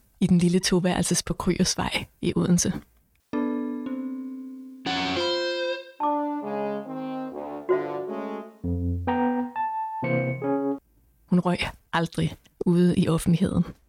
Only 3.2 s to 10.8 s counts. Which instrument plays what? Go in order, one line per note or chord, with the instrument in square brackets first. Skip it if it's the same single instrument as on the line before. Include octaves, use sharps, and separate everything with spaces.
[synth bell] B3 D4 A4
C4
[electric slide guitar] F2 C#4 F#5
[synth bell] F4 B5 [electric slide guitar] C5
[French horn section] D4 [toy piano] A5 D6
[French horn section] C#3 G#3
D#3 C4
D2
[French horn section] G2 D3 F3 [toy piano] F#4 C5 E5
[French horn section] G#3 A3 C#4
[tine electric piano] F2
B3 G5 A#5
A5
C3 E3 A#3 C5 C#7
C#4 G#4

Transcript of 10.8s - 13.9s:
Hun røg aldrig ude i offentligheden.